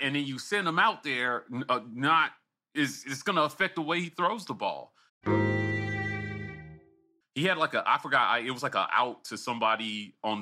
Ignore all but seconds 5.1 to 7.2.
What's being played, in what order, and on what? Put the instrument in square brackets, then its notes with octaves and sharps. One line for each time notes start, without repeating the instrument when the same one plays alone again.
[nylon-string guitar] D#2 C5 [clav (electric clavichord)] G#2 [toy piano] E4 F#4 D6 [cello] G4 G5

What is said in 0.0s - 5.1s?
And then you send him out there, uh, not is it's going to affect the way he throws the ball.